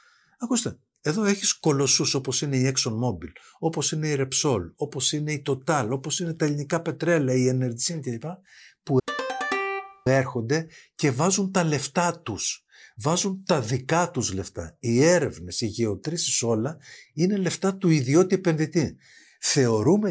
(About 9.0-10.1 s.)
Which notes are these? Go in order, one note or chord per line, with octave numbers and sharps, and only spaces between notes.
D5
C5
G5
D5
G4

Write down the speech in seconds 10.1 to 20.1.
έρχονται και βάζουν τα λεφτά τους. Βάζουν τα δικά τους λεφτά. Οι έρευνες, οι γεωτρήσεις όλα είναι λεφτά του ιδιώτη επενδυτή. Θεωρούμε